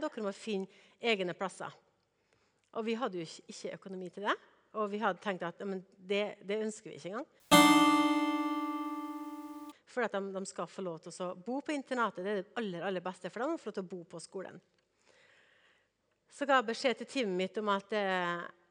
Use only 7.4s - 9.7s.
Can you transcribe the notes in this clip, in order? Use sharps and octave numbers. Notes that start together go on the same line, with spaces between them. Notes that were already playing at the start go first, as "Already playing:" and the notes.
D4 D#4 F#5 C6